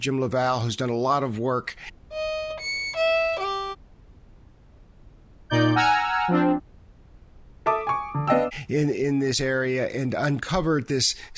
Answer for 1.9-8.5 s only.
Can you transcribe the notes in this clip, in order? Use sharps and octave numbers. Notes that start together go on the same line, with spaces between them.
D#5
C#7
E5
G4
A#2 D#4 D5 G6
F#5 G#5 A#5 E6 F6
F3 C4 D4
A4 E5 A5 D6 D#6
G#5 C#6
D3
B3 D4 D#5 F5 G5 E6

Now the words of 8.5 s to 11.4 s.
in, in this area and uncovered this